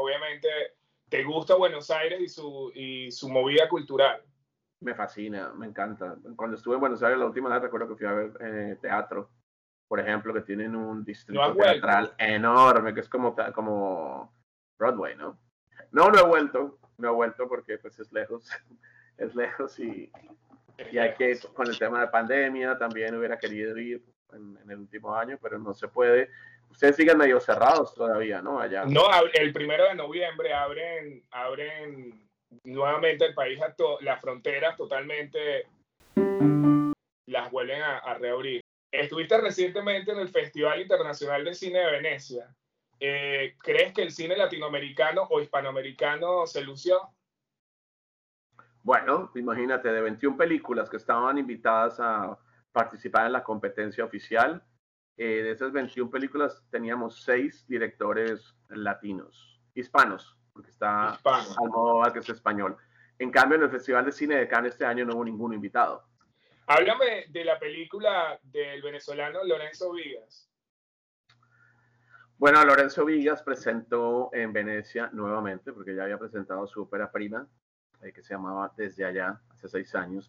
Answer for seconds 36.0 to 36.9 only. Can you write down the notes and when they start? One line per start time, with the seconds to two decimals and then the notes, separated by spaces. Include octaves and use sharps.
36.17 G3
36.40 D3
36.63 D4